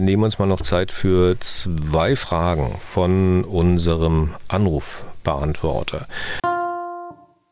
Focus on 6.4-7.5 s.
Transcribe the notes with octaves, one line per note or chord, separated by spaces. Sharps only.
F4